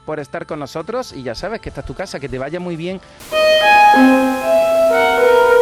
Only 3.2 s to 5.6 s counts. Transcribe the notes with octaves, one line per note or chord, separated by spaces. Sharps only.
D#5
G#5
C4
E5
A#4 F#5
A#4 B4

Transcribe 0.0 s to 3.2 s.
por estar con nosotros y ya sabes que esta es tu casa, que te vaya muy bien